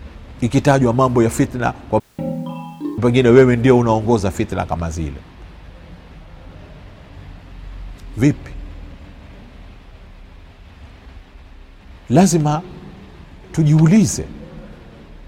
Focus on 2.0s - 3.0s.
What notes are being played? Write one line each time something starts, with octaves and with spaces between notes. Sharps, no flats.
E3 F3 B3
G#5 B5
D4 E4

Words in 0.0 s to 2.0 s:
Ikitajwa mambo ya fitna kwa